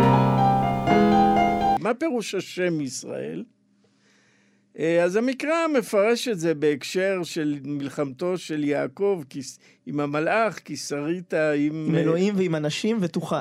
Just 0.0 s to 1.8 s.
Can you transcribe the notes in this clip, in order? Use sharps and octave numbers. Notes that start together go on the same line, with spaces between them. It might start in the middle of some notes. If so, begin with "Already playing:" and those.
Already playing: C3 G3 A#3 A#5
G#5
G5
F5
E3 G#3 F5
G5
F5
G5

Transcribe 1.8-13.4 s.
מה פירוש השם ישראל? אה, אז המקרא מפרש את זה בהקשר של מלחמתו של יעקב עם המלאך, כי שרית עם... עם אלוהים ועם אנשים ותוכל.